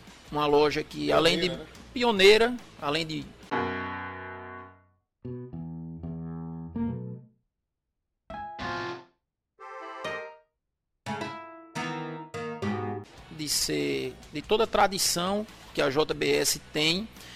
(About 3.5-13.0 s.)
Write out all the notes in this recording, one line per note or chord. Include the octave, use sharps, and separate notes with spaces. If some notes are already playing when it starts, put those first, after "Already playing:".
F#2 B2
B2
E2
E2
F1 A#3
B2 F#3 A3
D#4 F4 E5 G#5
A1 C3 F3 B3 F4 F#4
G4 A4 C5
E4
A#4 D#5
C#3 A3
E4
D#3 E3 B3
D#3 A#3
G#2 B2 G4